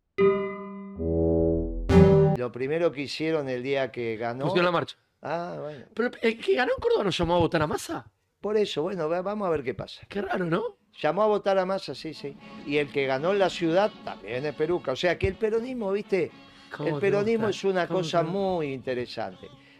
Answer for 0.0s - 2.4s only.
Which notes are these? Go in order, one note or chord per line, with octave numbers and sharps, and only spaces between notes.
G3 G4
E2
F1
F2 D#3 E3 F#3 G3